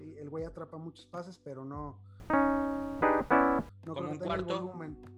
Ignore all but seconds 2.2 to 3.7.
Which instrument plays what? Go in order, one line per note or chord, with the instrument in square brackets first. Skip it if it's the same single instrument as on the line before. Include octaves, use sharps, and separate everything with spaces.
[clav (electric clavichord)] C#4 D#4
D4 D#4 G4 G#4 B4
B3 C#4 E4 D5 E5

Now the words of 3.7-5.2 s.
no como un cuarto.